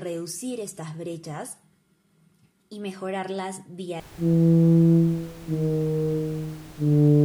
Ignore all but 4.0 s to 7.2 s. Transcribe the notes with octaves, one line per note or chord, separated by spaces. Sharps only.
E3
D#3
D3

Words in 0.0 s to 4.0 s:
reducir estas brechas y mejorarlas día